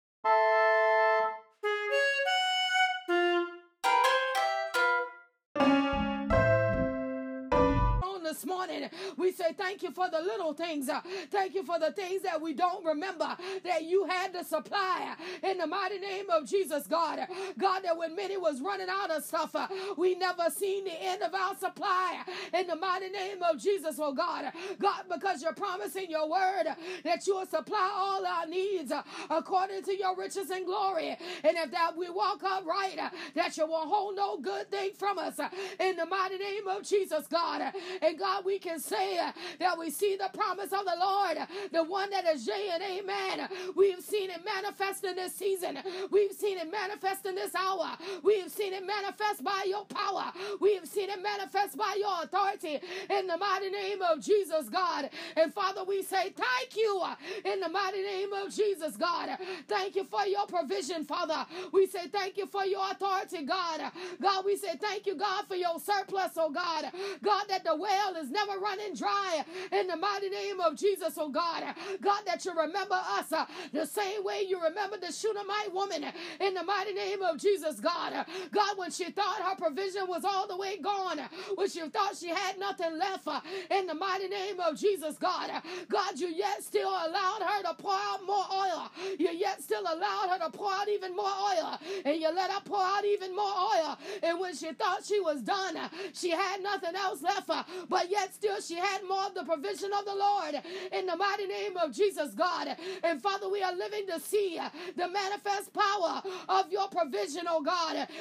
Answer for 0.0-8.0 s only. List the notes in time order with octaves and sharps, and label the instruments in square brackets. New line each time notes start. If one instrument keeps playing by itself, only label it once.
[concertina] A4 E5 A5 C6
[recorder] G#4
C#5
F#5
F4
[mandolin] G#4 A#4 B4 G5
C5 C#5 G#5 C6
G4 E5
F4 B4
[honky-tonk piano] C#4 D4
[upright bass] G#3
[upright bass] A2 G3 [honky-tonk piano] C5 E5
[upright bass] C4
[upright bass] D1 C#4 [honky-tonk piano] D4 B4
[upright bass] F#1 A#2